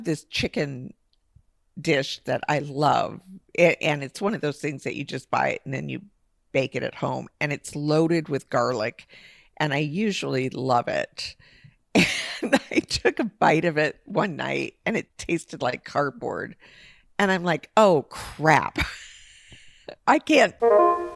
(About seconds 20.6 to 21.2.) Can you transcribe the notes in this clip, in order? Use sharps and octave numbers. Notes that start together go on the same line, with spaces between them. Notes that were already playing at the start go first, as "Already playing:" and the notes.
A#3
G#3
F4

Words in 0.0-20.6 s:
this chicken dish that I love, a- and it's one of those things that you just buy it and then you bake it at home, and it's loaded with garlic, and I usually love it. And I took a bite of it one night and it tasted like cardboard. And I'm like, oh crap. I can't